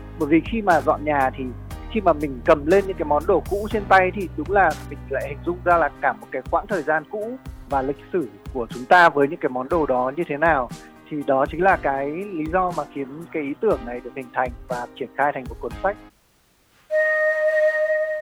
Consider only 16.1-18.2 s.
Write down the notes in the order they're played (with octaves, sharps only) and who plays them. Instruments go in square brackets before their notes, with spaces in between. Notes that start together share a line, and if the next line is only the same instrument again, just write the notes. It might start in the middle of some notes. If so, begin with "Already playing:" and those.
[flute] D#5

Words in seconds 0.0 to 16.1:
Bởi vì khi mà dọn nhà thì khi mà mình cầm lên những cái món đồ cũ trên tay thì đúng là mình lại hình dung ra là cả một cái quãng thời gian cũ và lịch sử của chúng ta với những cái món đồ đó như thế nào thì đó chính là cái lý do mà khiến cái ý tưởng này được hình thành và triển khai thành một cuốn sách.